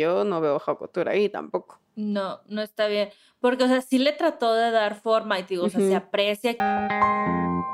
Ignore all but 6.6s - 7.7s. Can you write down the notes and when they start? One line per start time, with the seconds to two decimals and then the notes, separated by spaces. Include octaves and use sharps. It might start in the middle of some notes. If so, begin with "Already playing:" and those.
Already playing: G#3 G5
6.77 G5
6.90 G#3
7.02 C6
7.26 F2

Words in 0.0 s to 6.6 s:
yo no veo Hoko Tour ahí tampoco. No, no está bien. Porque, o sea, sí le trató de dar forma y digo, o sea, se aprecia